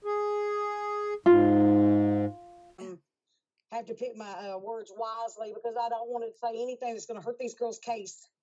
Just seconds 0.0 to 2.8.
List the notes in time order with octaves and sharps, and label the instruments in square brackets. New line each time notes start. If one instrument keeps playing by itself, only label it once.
[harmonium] G#4
[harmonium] G#2 [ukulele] F4